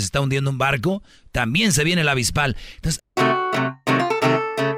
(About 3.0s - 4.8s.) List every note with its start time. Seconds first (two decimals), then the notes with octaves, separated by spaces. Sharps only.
3.17 C3 D#3 F#3 A3 F#4
3.53 C3 D#3 F#3 A3
3.87 C3 D#3 F#3 A3 F#4
4.00 F4
4.10 A4
4.22 C3 D#3 F#3 A3 A4
4.57 C#3 A3